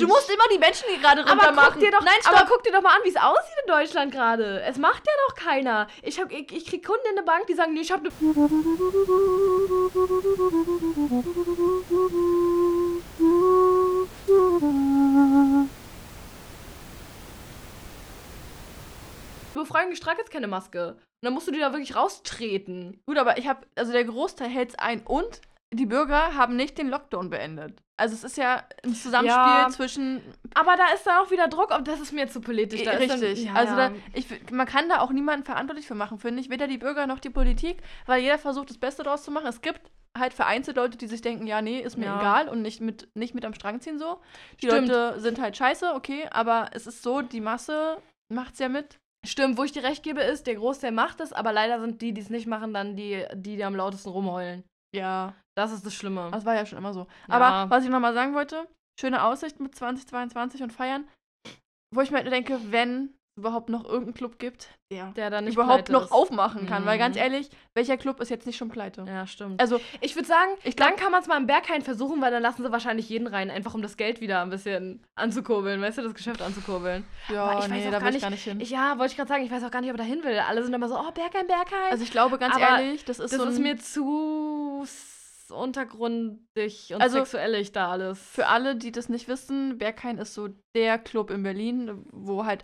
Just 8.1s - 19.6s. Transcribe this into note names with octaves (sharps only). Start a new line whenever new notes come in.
D#4
D4
D#4
E4
F#4
G4
F#4
G4
F#4
G4
F#4
G4
F#4
F#4
F#4
G4
F#4
E4
F4
E4
D4
B3
F4
F4
F4
F4
F#4
F4
F#4
F4
E4
F4
F#4
G4
F#4
F4
D4
C#4